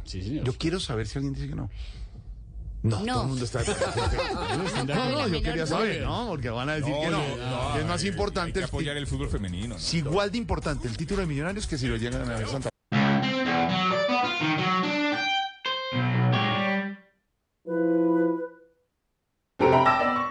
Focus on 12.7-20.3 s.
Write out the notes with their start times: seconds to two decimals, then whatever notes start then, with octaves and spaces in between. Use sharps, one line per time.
12.92 C#2
13.23 C4
13.45 E2
13.69 F#3
13.91 D5
14.09 B3
14.24 F4
14.40 D#3
14.58 F#3
14.83 D4
15.12 G5
15.66 C5
15.93 B2 F#3
16.14 B1
16.33 A#2 G#3 G4 C#5
16.51 G3
17.67 F3 E4 B4
19.59 F1 C4 G4 A4 A#5 D7
19.72 E5 G5 A#5 B5
19.85 G5 A5 D6 E6 A#6 E7
19.99 B3 D5
20.16 C#6